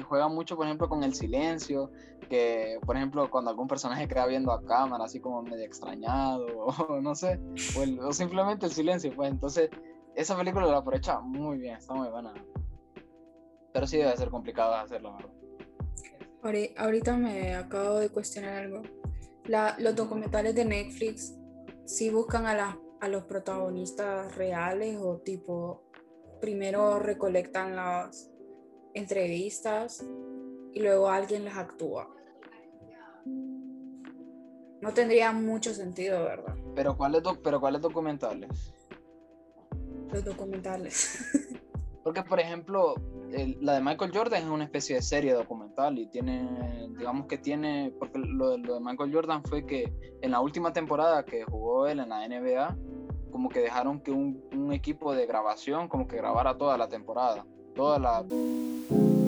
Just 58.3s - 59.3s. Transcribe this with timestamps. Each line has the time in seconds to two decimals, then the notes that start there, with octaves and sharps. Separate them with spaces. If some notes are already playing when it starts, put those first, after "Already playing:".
Already playing: B3 D#4 B4
58.89 D3 F3 G#3 C4 F4